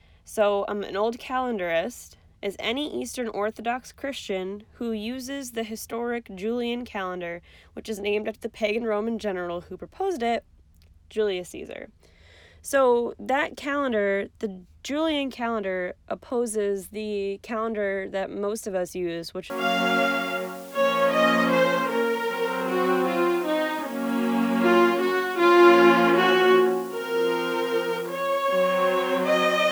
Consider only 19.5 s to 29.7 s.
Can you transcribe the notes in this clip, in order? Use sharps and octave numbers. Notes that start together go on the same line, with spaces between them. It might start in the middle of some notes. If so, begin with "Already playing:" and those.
Already playing: F#3 A#3 C#4
F5
F3 A#3 C#4 C#5
D#5
C5
A#4
F#3 C4
F#4
F4
D#4
F#3 A#3 C#4
F4
F#4
F3 A#3 C#4 F4
F#4
F3 C4 A#4
C#5
F#3 C4
D#5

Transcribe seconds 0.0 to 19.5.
So, um, an old calendarist is any Eastern Orthodox Christian who uses the historic Julian calendar, which is named after the pagan Roman general who proposed it, Julius Caesar. So that calendar, the Julian calendar, opposes the calendar that most of us use, which